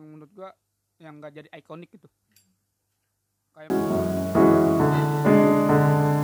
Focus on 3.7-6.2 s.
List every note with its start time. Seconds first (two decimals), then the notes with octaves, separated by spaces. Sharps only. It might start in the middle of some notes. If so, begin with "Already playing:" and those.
Already playing: E3 G#3 C#4 F#4
3.90 F#2
4.35 E3 G#3 C#4 F#4
4.80 D3
5.25 G#3 D4
5.69 D3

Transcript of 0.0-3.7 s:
menurut gua yang nggak jadi ikonik gitu. Kayak